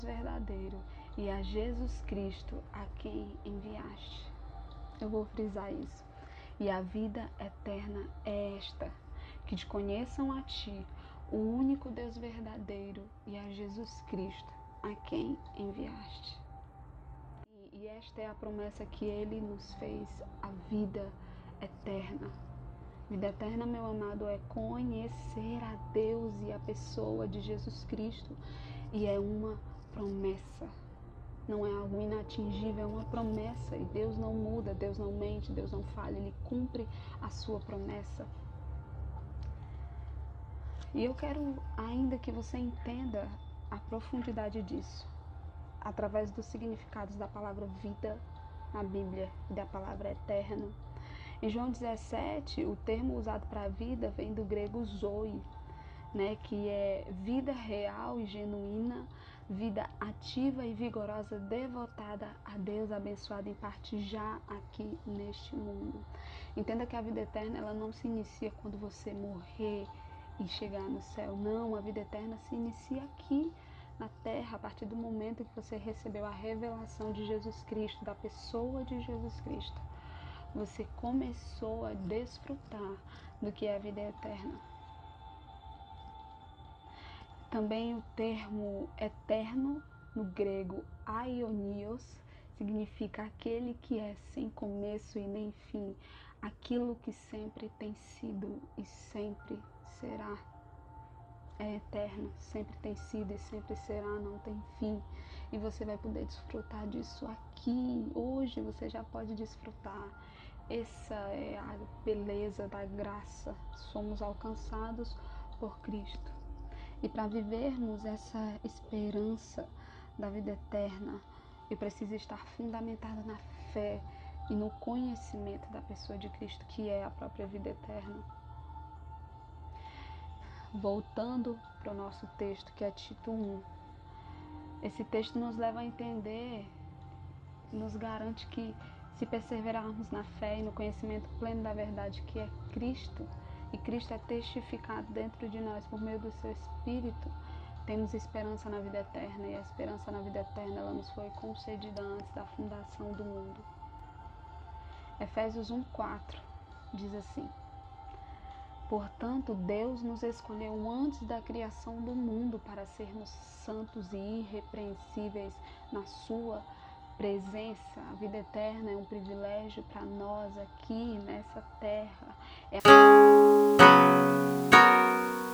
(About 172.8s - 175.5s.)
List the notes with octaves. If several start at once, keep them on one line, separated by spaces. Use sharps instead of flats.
G#3 C#4 G#4
C#3 F#3 B3 F#4 B4
B3 F#4 A#4 C#5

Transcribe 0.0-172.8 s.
verdadeiro, e a Jesus Cristo, a quem enviaste. Eu vou frisar isso. E a vida eterna é esta: que te conheçam a ti, o único Deus verdadeiro, e a Jesus Cristo, a quem enviaste. E, e esta é a promessa que ele nos fez, a vida eterna Vida eterna, meu amado, é conhecer a Deus e a pessoa de Jesus Cristo. E é uma promessa. Não é algo inatingível, é uma promessa. E Deus não muda, Deus não mente, Deus não falha, Ele cumpre a sua promessa. E eu quero ainda que você entenda a profundidade disso, através dos significados da palavra vida na Bíblia e da palavra eterno em João 17, o termo usado para vida vem do grego zoe, né, que é vida real e genuína, vida ativa e vigorosa, devotada a Deus, abençoada em parte já aqui neste mundo. Entenda que a vida eterna ela não se inicia quando você morrer e chegar no céu. Não, a vida eterna se inicia aqui na terra a partir do momento que você recebeu a revelação de Jesus Cristo, da pessoa de Jesus Cristo você começou a desfrutar do que é a vida eterna. Também o termo eterno no grego aionios significa aquele que é sem começo e nem fim, aquilo que sempre tem sido e sempre será. É eterno, sempre tem sido e sempre será, não tem fim. E você vai poder desfrutar disso aqui. Hoje você já pode desfrutar. Essa é a beleza da graça. Somos alcançados por Cristo. E para vivermos essa esperança da vida eterna, eu preciso estar fundamentada na fé e no conhecimento da pessoa de Cristo, que é a própria vida eterna. Voltando para o nosso texto, que é Tito 1. Esse texto nos leva a entender, nos garante que se perseverarmos na fé e no conhecimento pleno da verdade que é Cristo, e Cristo é testificado dentro de nós por meio do seu Espírito, temos esperança na vida eterna e a esperança na vida eterna ela nos foi concedida antes da fundação do mundo. Efésios 1:4 diz assim: Portanto, Deus nos escolheu antes da criação do mundo para sermos santos e irrepreensíveis na sua presença, a vida eterna é um privilégio para nós aqui nessa terra. É